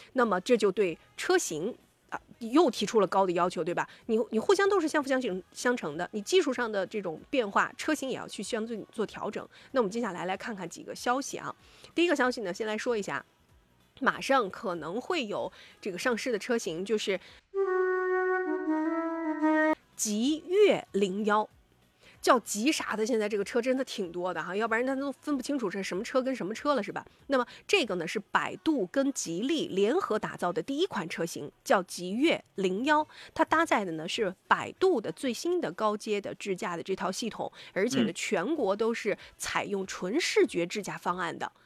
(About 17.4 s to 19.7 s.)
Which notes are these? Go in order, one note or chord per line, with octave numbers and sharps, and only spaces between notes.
G4
F#4
D#4
D#4
E4
D#4
D#4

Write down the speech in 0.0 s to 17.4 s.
那么这就对车型啊又提出了高的要求，对吧？你你互相都是相辅相成相成的，你技术上的这种变化，车型也要去相对做调整。那我们接下来来看看几个消息啊。第一个消息呢，先来说一下，马上可能会有这个上市的车型，就是